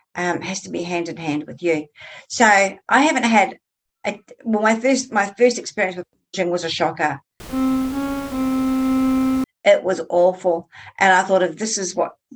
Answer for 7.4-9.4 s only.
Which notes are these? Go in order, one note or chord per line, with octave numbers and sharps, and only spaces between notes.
C4
C#4
C4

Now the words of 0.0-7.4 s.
um, has to be hand in hand with you. So I haven't had a, well, my first my first experience with publishing was a shocker.